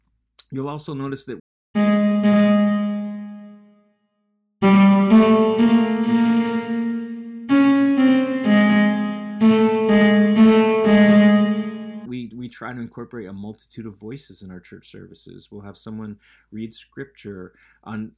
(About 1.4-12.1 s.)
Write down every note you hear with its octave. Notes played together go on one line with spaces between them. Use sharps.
G#3
G#3
G3
A3
A#3
A#3
C#4
C4
G#3
A3
G#3
A3
G#3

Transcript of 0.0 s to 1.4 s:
You'll also notice that